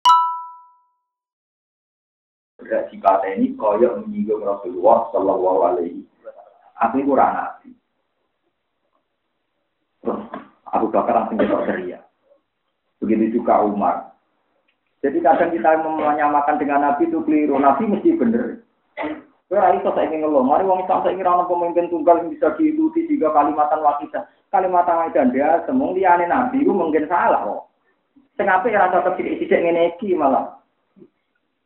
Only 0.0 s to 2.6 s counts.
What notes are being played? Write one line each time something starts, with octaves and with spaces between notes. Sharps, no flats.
B5 E6